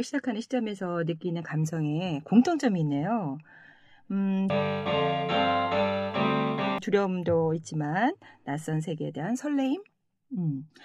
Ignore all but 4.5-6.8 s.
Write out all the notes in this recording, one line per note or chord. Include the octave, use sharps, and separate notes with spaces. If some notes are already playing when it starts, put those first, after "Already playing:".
Already playing: G2 D3 G3
F2 D3 F3
G2 F3 C4 F4 A4
G2 G3 D4 A4
D2 C3 G3 C4
C3 G3 D4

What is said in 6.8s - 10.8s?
두려움도 있지만 낯선 세계에 대한 설레임. 음.